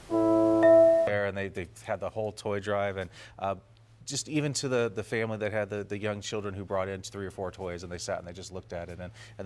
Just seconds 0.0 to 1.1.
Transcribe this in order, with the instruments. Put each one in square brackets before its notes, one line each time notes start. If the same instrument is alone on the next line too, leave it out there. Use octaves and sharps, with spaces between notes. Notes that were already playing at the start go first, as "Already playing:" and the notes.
[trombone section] A2 E4
[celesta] E5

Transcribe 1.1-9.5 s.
there, and they, they had the whole toy drive, and uh, just even to the, the family that had the, the young children who brought in three or four toys, and they sat and they just looked at it, and, and